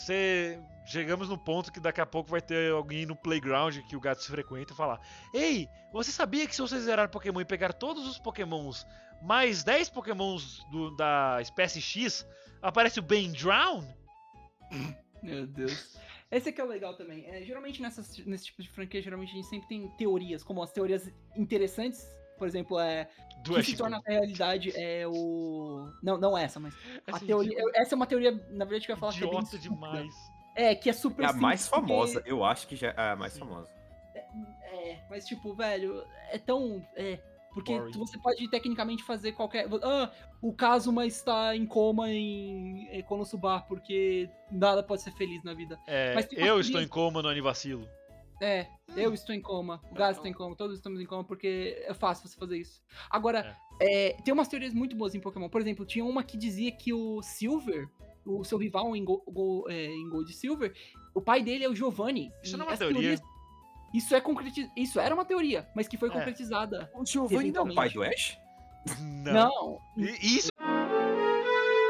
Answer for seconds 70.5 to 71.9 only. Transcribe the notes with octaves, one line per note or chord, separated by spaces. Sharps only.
F3 A#3 C#4 D#4
G4 A4
G#4 A#4
A4 B4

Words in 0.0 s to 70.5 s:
Você. Chegamos no ponto que daqui a pouco vai ter alguém no playground que o gato se frequenta e falar: Ei, você sabia que se você zerar Pokémon e pegar todos os Pokémons mais 10 Pokémons do- da espécie X, aparece o Ben Drown? Meu Deus. Esse aqui é o legal também. É, geralmente nessas, nesse tipo de franquia, geralmente a gente sempre tem teorias, como as teorias interessantes. Por exemplo, é. Do que se torna realidade é o. Não, não essa, mas. A Essa teoria. eu- Essa é uma teoria, na verdade, que eu ia falar que é bem estúpida. demais. É, que é super É a mais porque- famosa, eu acho que já é a mais Sim. famosa. É, mas tipo, velho, é tão. É. Porque Boring. você pode tecnicamente fazer qualquer. Ah, o Kazuma está em coma em em Konosuba, porque nada pode ser feliz na vida. É, Mas eu estou em coma no Anivacilo. É, eu estou em coma, o Gás está em coma, todos estamos em coma, porque é fácil você fazer isso. Agora, é, tem umas teorias muito boas em Pokémon. Por exemplo, tinha uma que dizia que o Silver, o seu rival em, Go, Go- é, em Gold e Silver, o pai dele é o Giovanni. Isso não é uma teoria. isso é concreti... Isso era uma teoria, mas que foi É. concretizada. O Giovanni não é o pai do. Ash? Não. Não, E- Isso